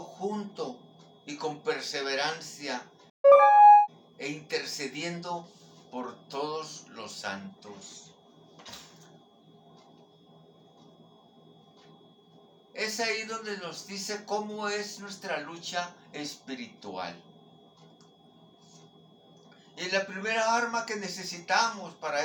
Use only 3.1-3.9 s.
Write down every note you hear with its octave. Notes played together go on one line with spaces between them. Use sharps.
C#5
D6
G#5